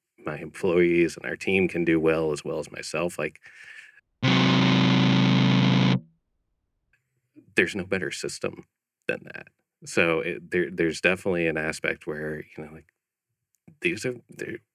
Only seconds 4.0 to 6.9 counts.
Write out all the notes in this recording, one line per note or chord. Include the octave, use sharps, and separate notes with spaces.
C3 F#3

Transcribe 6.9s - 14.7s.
there's no better system than that so it, there, there's definitely an aspect where you know like these are there